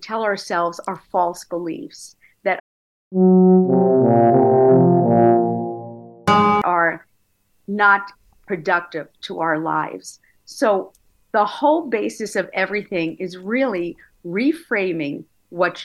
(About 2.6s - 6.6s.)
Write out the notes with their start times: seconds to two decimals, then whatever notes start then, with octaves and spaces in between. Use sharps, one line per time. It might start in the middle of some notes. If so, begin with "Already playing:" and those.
3.15 F#3
3.67 C3
4.01 A#2
4.32 C3
4.71 F3
5.02 A#2
6.27 G#3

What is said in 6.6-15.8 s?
are not productive to our lives. So the whole basis of everything is really reframing what